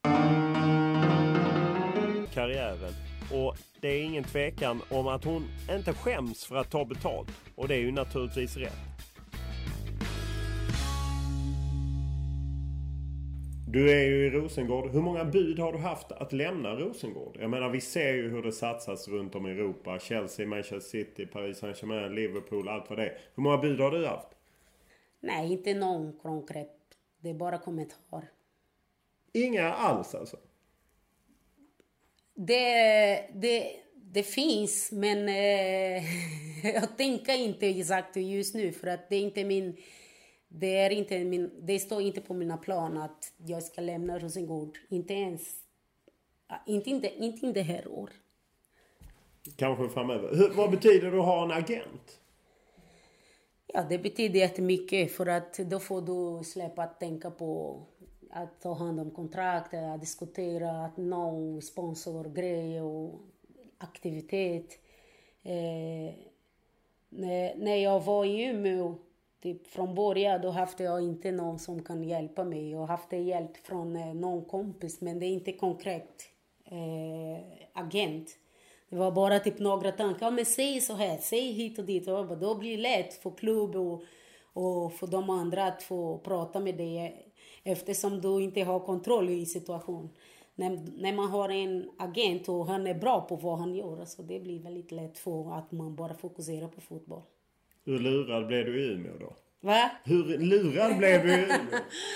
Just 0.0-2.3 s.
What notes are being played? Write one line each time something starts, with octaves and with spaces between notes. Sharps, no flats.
D3
D#3
D#3
D#3
F3
D#3
F3
D#3
F3
F#3
G#3